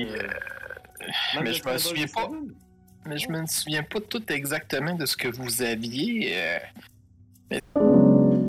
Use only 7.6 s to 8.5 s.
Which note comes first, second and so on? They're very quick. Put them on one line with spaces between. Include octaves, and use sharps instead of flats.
D4 G#3 B3 C#3 F#3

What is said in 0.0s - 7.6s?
même, euh, mais même je me souviens pas. Mais je me souviens pas tout exactement de ce que vous aviez. euh. Mais